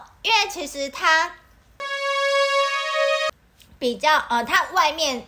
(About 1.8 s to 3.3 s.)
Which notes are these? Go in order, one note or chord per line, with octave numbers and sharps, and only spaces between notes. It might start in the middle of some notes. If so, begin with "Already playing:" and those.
Already playing: C#5
D#5